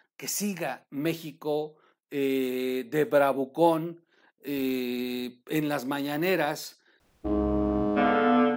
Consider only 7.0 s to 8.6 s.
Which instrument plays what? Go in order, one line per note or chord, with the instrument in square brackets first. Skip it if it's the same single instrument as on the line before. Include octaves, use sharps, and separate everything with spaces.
[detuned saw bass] C2 [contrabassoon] G#2
[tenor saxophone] D3 [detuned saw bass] B3 [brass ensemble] A4 F5